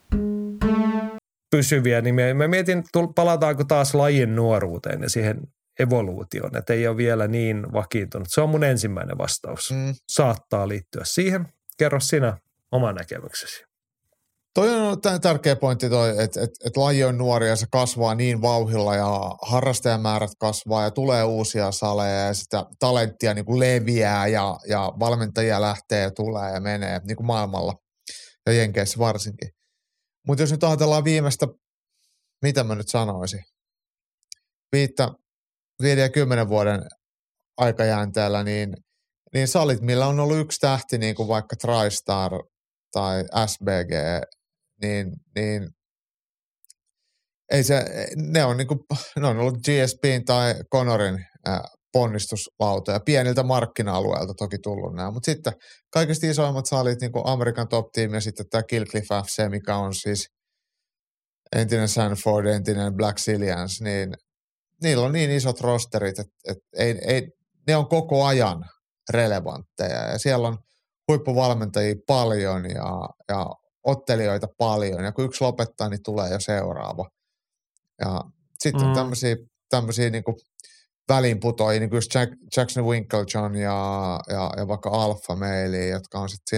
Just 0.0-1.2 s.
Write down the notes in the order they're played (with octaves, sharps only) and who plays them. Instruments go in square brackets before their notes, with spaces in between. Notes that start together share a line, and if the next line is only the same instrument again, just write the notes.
[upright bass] G#3
[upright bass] G#3 [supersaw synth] A3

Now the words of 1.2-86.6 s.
pysyviä, niin mä, mä mietin, palataanko taas lajin nuoruuteen ja siihen evoluutioon, että ei ole vielä niin vakiintunut. Se on mun ensimmäinen vastaus. Mm. Saattaa liittyä siihen. Kerro sinä oma näkemyksesi. Toi on tärkeä pointti toi, että et, et laji on nuori ja se kasvaa niin vauhilla ja harrastajamäärät kasvaa ja tulee uusia saleja ja sitä talenttia niin kuin leviää ja, ja valmentajia lähtee ja tulee ja menee niin kuin maailmalla ja Jenkeissä varsinkin. Mutta jos nyt ajatellaan viimeistä, mitä mä nyt sanoisin, viittä, viiden ja kymmenen vuoden aikajänteellä, niin, niin salit, millä on ollut yksi tähti, niin kuin vaikka TriStar tai SBG, niin, niin ei se, ne on, niin kuin, ne on ollut GSP tai Conorin ponnistuslautoja. Pieniltä markkina-alueilta toki tullut nämä, mutta sitten kaikista isoimmat salit, niin kuin Amerikan Top Team ja sitten tämä Killcliff FC, mikä on siis entinen Sanford, entinen Black Sillians, niin niillä on niin isot rosterit, että, että ei, ei, ne on koko ajan relevantteja ja siellä on huippuvalmentajia paljon ja, ja ottelijoita paljon ja kun yksi lopettaa, niin tulee jo seuraava. Ja sitten mm. on tämmöisiä, tämmöisiä niin kuin väliinputoajia, niin kuin Jack, Jackson Winklejohn ja, ja, ja vaikka Alpha Meili, jotka on sitten